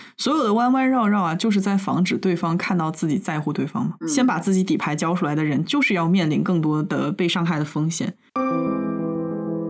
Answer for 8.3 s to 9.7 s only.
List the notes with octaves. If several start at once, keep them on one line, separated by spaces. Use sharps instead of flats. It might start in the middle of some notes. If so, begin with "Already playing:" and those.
C4 D6
E3
G#3
E3
E3
E3
G#3
E3